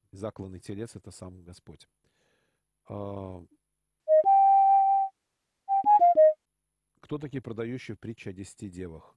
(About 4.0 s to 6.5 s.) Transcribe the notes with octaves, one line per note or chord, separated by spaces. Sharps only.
D#5
G5
G5
G#5
F5
D#5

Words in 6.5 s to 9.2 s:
кто такие продающие в притче о десяти девах?